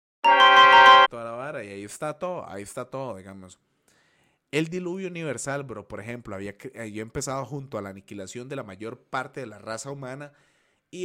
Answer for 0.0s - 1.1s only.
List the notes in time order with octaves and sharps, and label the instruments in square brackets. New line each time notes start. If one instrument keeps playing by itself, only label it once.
[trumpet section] C#4 G4 C5 G5 [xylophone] A#5
[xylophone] C6
C6
A#5
C6